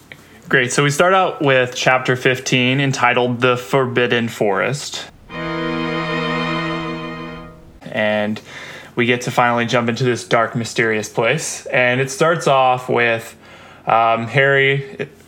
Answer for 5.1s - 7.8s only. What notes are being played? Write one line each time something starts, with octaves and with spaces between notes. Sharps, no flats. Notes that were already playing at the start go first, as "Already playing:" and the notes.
E3 B3 A#4 D#5 C6